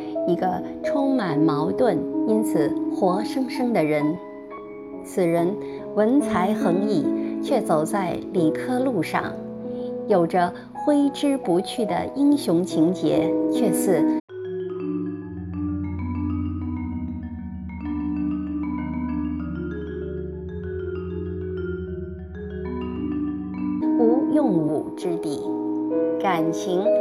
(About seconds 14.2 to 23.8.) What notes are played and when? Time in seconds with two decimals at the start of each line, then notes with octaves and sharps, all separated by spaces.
14.29 G#2 F#4
14.45 F3 F#4
14.60 F3 F4
14.70 D#4
14.75 G#2 D4
14.92 G#2
15.06 F3
15.22 F2
15.37 F#3
15.53 F2 D4
15.68 D3
15.84 F2 A#3
15.99 F#3 B3
16.15 F2 D4
16.30 D3 D#4
16.46 D#2 D#4
16.62 F#3 B3
16.76 D#2 A#3
16.92 D#3
17.08 D#2 A#3
17.23 F#3
17.39 D#2
17.54 D#3
17.69 D#2 A#3
17.81 D4
17.85 F#3 B3
18.00 D#2 D4
18.16 D#3 D4
18.31 D#2 D#4
18.47 F#3 D4
18.62 D#2 B3
18.78 D#3 A#3
18.93 D#2 B3
19.09 F3 D4
19.25 D#2 D#4
19.40 D3 D#4
19.55 D#2 F4
19.71 F3 G#4
19.81 F4
19.87 D#2 F#4
20.02 D3
20.18 F3
20.33 F2
20.48 F2 G#4
20.63 F3 F#4
20.79 F3 F4
20.95 F2 D#4
21.10 F2 G#4
21.26 F3 F#4
21.41 D#2 F#4
21.57 F#3 F4
21.72 D#2
21.88 D#3
22.03 D#2
22.19 F#3
22.34 D#2 G#4
22.50 D#3 F#4
22.65 F#3 B3
22.81 G#2 D#4
22.96 G#2 D4
23.12 F#3 D4
23.28 F#3
23.43 G#2
23.54 B3
23.58 D4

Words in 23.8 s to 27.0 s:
无用武之地，感情